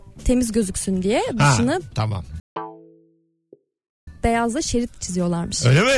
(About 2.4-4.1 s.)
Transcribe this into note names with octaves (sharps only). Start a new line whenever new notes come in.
E3 A4 B4 G5